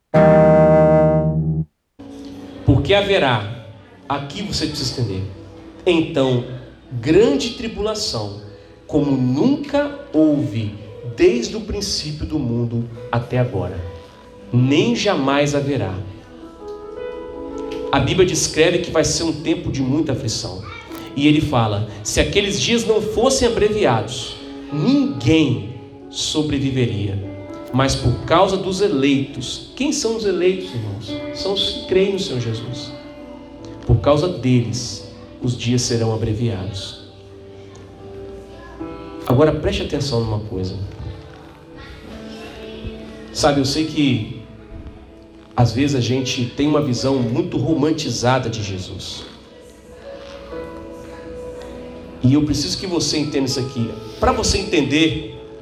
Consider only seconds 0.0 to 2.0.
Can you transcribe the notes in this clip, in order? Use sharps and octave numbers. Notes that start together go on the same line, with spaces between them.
D#2 D#3 E3 G3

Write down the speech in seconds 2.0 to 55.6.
Porque haverá, aqui você precisa entender. Então, grande tribulação, como nunca houve desde o princípio do mundo até agora nem jamais haverá. A Bíblia descreve que vai ser um tempo de muita aflição. E ele fala: se aqueles dias não fossem abreviados, ninguém sobreviveria. Mas por causa dos eleitos, quem são os eleitos, irmãos? São os que creem no Senhor Jesus. Por causa deles, os dias serão abreviados. Agora preste atenção numa coisa. Sabe, eu sei que às vezes a gente tem uma visão muito romantizada de Jesus. E eu preciso que você entenda isso aqui. Para você entender,